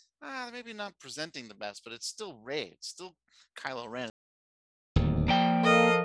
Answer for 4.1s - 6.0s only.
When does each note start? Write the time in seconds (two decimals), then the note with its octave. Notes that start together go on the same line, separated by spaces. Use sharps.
4.96 D1 D#2
5.28 F3 A#3 D5 G5
5.64 A4 A#4 D#5 F5